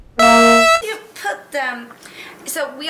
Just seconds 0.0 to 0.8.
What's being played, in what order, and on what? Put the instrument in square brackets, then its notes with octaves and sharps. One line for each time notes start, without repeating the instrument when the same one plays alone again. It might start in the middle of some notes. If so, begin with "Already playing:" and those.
[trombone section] A#3 [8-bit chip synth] E5 E6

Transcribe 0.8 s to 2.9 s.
do you put them? So we